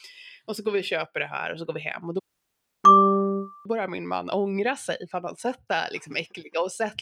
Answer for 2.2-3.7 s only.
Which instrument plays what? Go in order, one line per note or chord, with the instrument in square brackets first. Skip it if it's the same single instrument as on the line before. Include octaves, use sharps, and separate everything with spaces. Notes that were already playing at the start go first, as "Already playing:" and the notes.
[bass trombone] G3 [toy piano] D6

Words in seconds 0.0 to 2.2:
Och så går vi och köper det här och så går vi hem och då